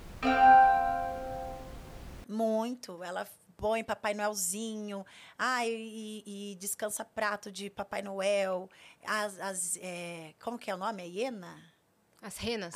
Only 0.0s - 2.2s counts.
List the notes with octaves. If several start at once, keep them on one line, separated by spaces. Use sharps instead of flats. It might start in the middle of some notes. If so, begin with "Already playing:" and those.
C4 F5 G5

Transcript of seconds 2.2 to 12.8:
Muito. Ela põe Papai Noelzinho. Ah, e, e descansa prato de Papai Noel. As. as é, como que é o nome? É hiena? As renas.